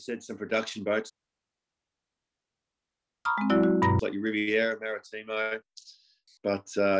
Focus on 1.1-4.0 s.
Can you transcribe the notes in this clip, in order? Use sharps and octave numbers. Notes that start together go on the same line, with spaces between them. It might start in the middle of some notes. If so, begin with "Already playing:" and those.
A#5 B5 C#6 D#6 F6
G#3 C4
F#3 E4 F#4 D5
F#4
G2 B2 A#5 A#6